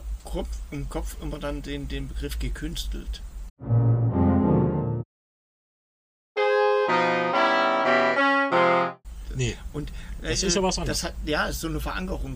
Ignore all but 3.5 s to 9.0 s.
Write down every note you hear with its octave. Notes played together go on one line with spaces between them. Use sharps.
A1 A#2 C#3
F2 C3 F3 G3 G#3 C4
D#2 B2 D3 F3
A#2
G#4 C5
B2 F3 D#4
D#3 G3 B3 C#4 E4
B2 E3 B3 C#4 G4 E5
C#4
C3 F3 G#3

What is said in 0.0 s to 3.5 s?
Kopf, im Kopf immer dann den, den Begriff gekünstelt.